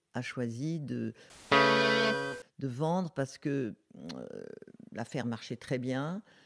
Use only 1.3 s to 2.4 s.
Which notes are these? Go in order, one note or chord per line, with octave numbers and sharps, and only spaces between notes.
C#3 A3 B4 G6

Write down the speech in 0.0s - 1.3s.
a choisi de,